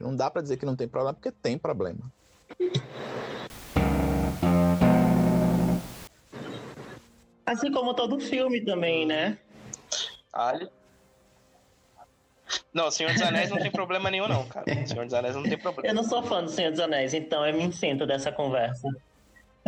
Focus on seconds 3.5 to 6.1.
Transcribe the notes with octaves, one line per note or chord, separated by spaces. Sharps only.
C#2 F#2 D#3
F2 F3
B1 B2 F3 G#3